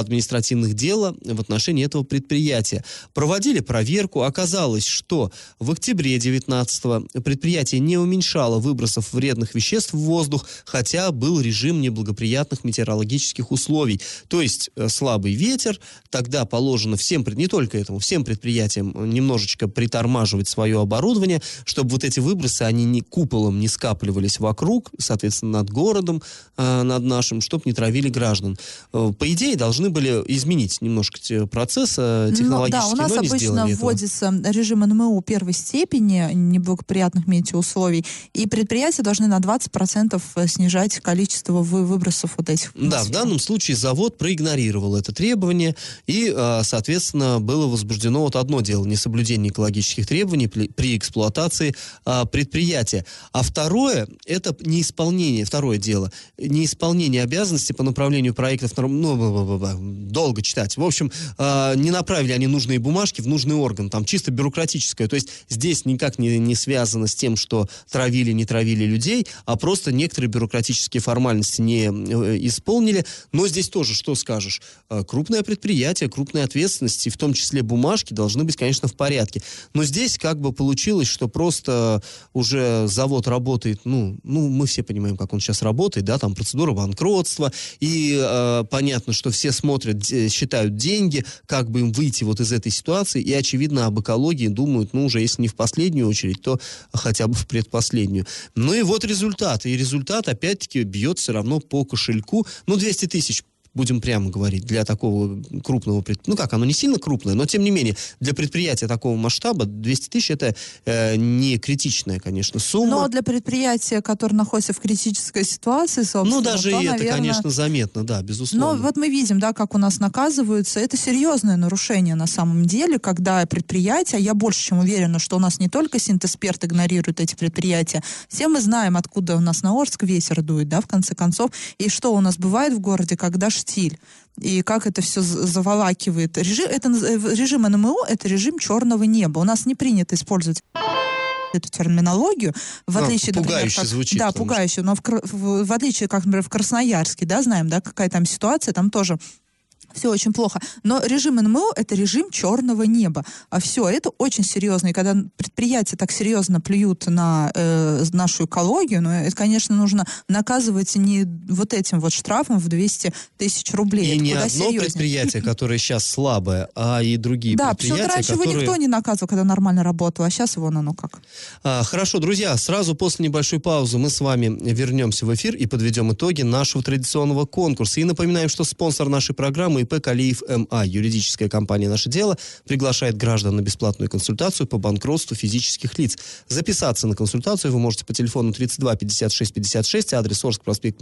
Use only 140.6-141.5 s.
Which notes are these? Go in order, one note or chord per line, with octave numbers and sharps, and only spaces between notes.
E4
A4
E4
C5